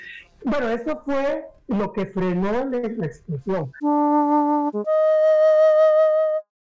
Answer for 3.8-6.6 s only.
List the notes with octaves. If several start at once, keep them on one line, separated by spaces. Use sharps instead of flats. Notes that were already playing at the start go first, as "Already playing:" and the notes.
D4
G#3
D#5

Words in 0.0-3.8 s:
Bueno, eso fue lo que frenó la, la explosión.